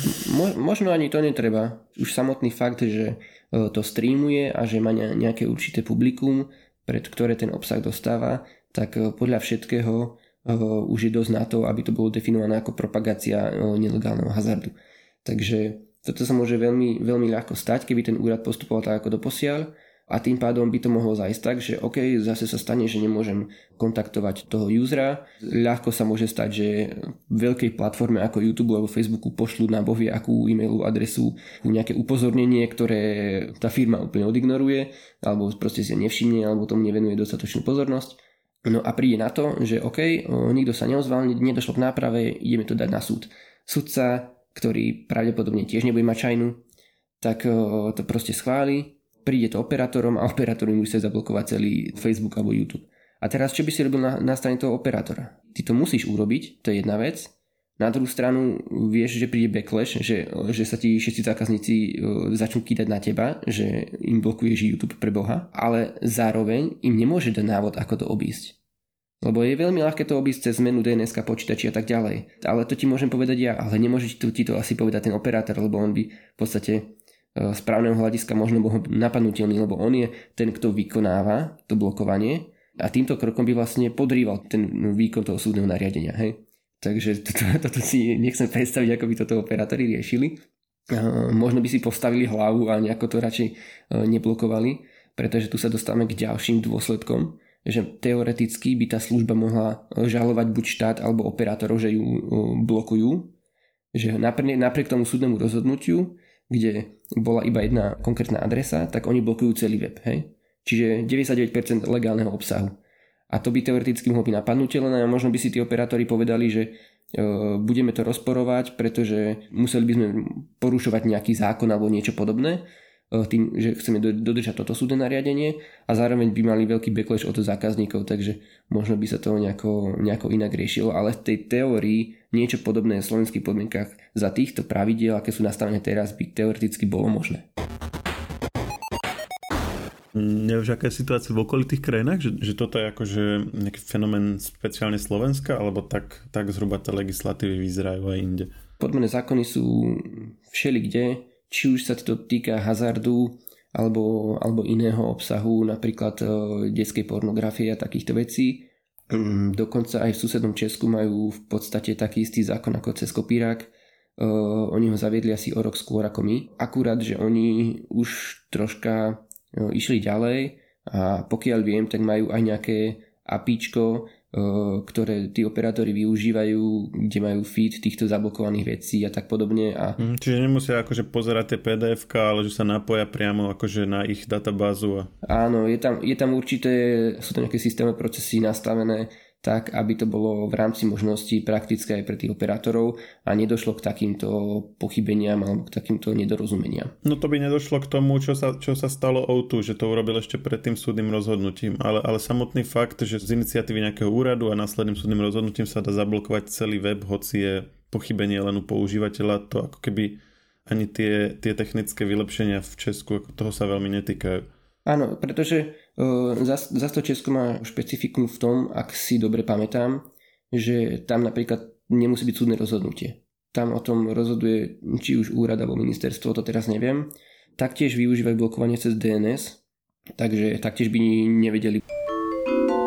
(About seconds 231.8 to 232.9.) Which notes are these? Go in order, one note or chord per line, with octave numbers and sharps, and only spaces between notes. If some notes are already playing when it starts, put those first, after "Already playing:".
D5
E4 A4 C#6
C5
B3 C#4 D#4 E4 F#4 C5
A#3 F#4 B4 F5 A5 C6